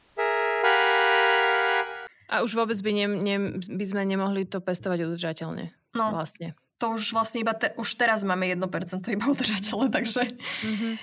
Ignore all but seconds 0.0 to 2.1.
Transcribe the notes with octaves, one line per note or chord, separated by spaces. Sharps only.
G#4 A#4 E5
G4 A#4 F5 F#5 G#5 B5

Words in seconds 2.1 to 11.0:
A už vôbec by, ne, ne, by sme nemohli to pestovať udržateľne. No. Vlastne to už vlastne iba te, už teraz máme 1% iba udržateľe, takže mm-hmm.